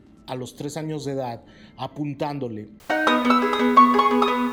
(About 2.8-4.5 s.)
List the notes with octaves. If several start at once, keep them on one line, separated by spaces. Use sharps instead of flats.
D#4 F#5
B3 D#6
B3
E6
G#4
D#6
B3
B3 C#6
G#4 C#6
B3
D#6
B3